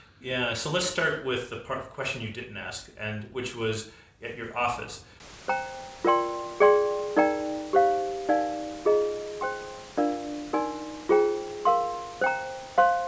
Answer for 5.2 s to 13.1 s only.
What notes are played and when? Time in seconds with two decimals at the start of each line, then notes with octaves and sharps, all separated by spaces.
5.48 C5 G5 A#5
6.05 F4 A#4 D5 G5 C6
6.60 G#4 D5 G5 C6
7.17 D#4 A#4 D5 G5 A#5
7.73 G4 C5 F5
8.29 D#4 A#4 D5 F5 G#5
8.85 F4 G#4 D#5 A#5
9.41 C5 G5 C6
9.97 D4 F4 A#4 D5 F5
10.53 D#4 A#4 D5 G#5 C6
11.09 F4 G#4 C5 G5 A#5
11.65 A#4 F5 C6
12.21 C5 G5 A#5
12.78 C5 F5 C6